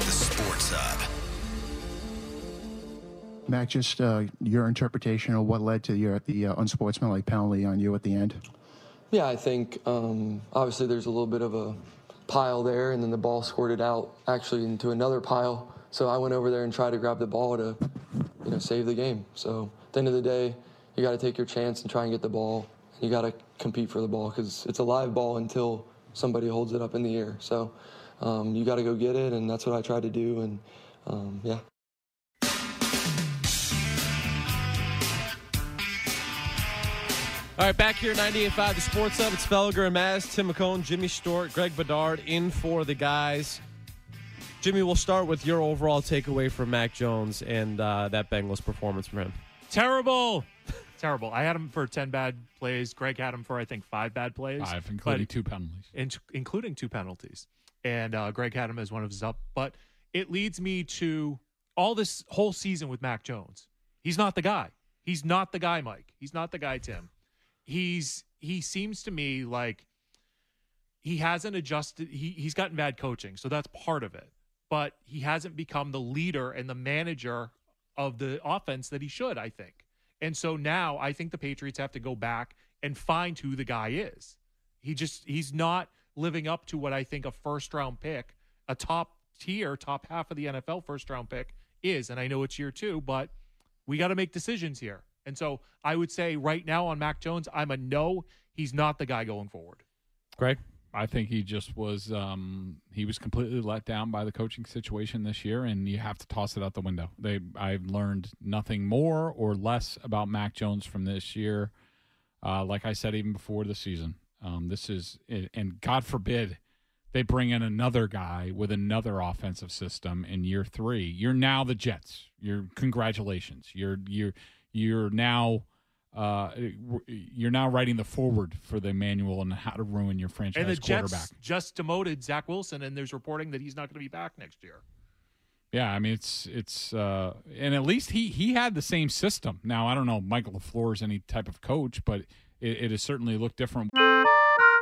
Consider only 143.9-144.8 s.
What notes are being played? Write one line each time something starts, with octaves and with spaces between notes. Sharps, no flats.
C4 A4 D#7 F#7
D5 A#5
A#4 C6 F6 F#6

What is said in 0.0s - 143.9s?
the Sports Hub. Mac just uh, your interpretation of what led to your the uh, unsportsmanlike penalty on you at the end. Yeah, I think um, obviously there's a little bit of a pile there, and then the ball squirted out actually into another pile. So I went over there and tried to grab the ball to, you know, save the game. So at the end of the day, you got to take your chance and try and get the ball. You got to compete for the ball because it's a live ball until somebody holds it up in the air. So um, you got to go get it, and that's what I tried to do. And um, yeah. All right, back here, 98.5, the Sports Hub. It's Felger and Mazz, Tim McCone, Jimmy Stewart, Greg Bedard in for the guys. Jimmy, we'll start with your overall takeaway from Mac Jones and uh, that Bengals performance from him. Terrible. Terrible. I had him for 10 bad plays. Greg had him for, I think, five bad plays. Five, including two penalties. in, including two penalties. And uh, Greg had him as one of his up. But it leads me to all this whole season with Mac Jones. He's not the guy. He's not the guy, Mike. He's not the guy, Tim. He's he seems to me like he hasn't adjusted. He he's gotten bad coaching, so that's part of it. But he hasn't become the leader and the manager of the offense that he should. I think. And so now I think the Patriots have to go back and find who the guy is. He just he's not living up to what I think a first round pick, a top tier, top half of the NFL first round pick is. And I know it's year two, but we got to make decisions here. And so I would say right now on Mac Jones, I'm a no. He's not the guy going forward. Greg? I think he just was um, he was completely let down by the coaching situation this year, and you have to toss it out the window. They I've learned nothing more or less about Mac Jones from this year. Uh, like I said, even before the season, um, this is and God forbid they bring in another guy with another offensive system in year three. You're now the Jets. You're congratulations. You're you're you're now. Uh, you're now writing the forward for the manual on how to ruin your franchise and the quarterback. Jets just demoted Zach Wilson, and there's reporting that he's not going to be back next year. Yeah, I mean it's it's uh, and at least he he had the same system. Now I don't know Michael Lafleur is any type of coach, but it, it has certainly looked different